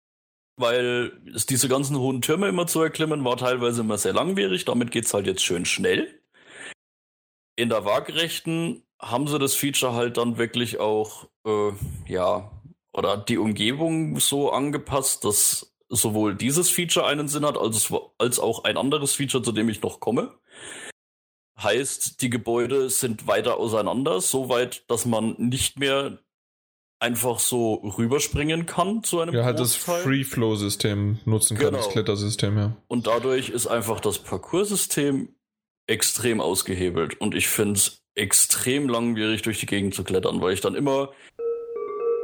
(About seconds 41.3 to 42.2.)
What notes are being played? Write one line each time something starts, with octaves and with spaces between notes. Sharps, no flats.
A#4
G#4
G4
A#4